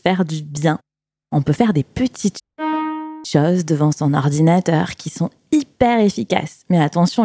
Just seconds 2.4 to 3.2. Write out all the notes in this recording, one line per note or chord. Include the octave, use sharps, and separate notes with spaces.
D#4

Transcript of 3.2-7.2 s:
choses devant son ordinateur qui sont hyper efficaces. Mais attention,